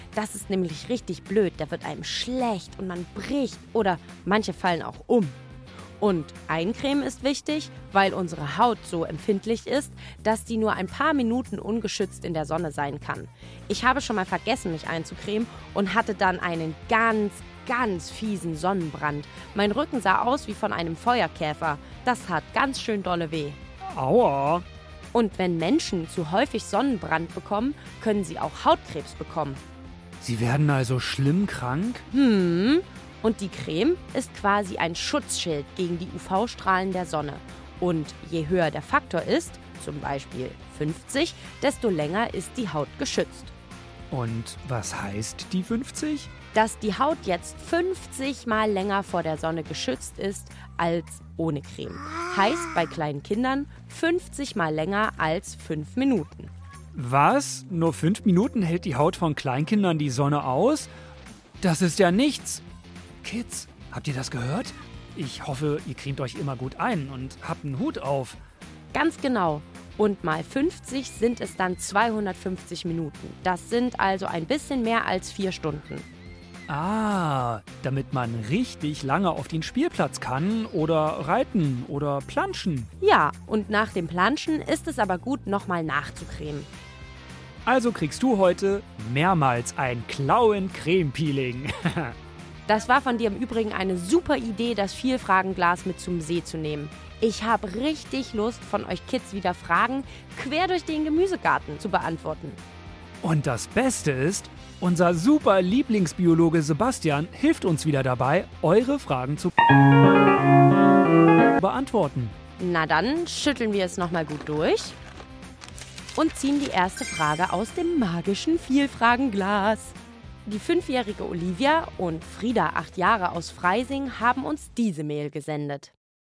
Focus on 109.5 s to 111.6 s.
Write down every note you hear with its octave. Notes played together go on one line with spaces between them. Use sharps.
A#5
C#3 G#5
A#4
G3 C#4
G#4
G4
C#3 F4
G3 C#4
E3 G4
G#4
A#3 C#4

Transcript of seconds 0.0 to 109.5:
Das ist nämlich richtig blöd. Da wird einem schlecht und man bricht oder manche fallen auch um. Und eincremen ist wichtig, weil unsere Haut so empfindlich ist, dass die nur ein paar Minuten ungeschützt in der Sonne sein kann. Ich habe schon mal vergessen, mich einzucremen und hatte dann einen ganz, ganz fiesen Sonnenbrand. Mein Rücken sah aus wie von einem Feuerkäfer. Das hat ganz schön dolle weh. Aua. Und wenn Menschen zu häufig Sonnenbrand bekommen, können sie auch Hautkrebs bekommen. Sie werden also schlimm krank? Hm. Und die Creme ist quasi ein Schutzschild gegen die UV-Strahlen der Sonne. Und je höher der Faktor ist, zum Beispiel 50, desto länger ist die Haut geschützt. Und was heißt die 50? Dass die Haut jetzt 50 mal länger vor der Sonne geschützt ist als ohne Creme. Heißt bei kleinen Kindern 50 mal länger als 5 Minuten. Was? Nur fünf Minuten hält die Haut von Kleinkindern die Sonne aus? Das ist ja nichts. Kids, habt ihr das gehört? Ich hoffe, ihr cremt euch immer gut ein und habt einen Hut auf. Ganz genau. Und mal 50 sind es dann 250 Minuten. Das sind also ein bisschen mehr als vier Stunden. Ah, damit man richtig lange auf den Spielplatz kann oder reiten oder planschen. Ja, und nach dem Planschen ist es aber gut, nochmal nachzucremen. Also kriegst du heute mehrmals ein Klauen-Creme-Peeling. Das war von dir im Übrigen eine super Idee, das Vielfragenglas mit zum See zu nehmen. Ich habe richtig Lust, von euch Kids wieder Fragen quer durch den Gemüsegarten zu beantworten. Und das Beste ist, unser super Lieblingsbiologe Sebastian hilft uns wieder dabei, eure Fragen zu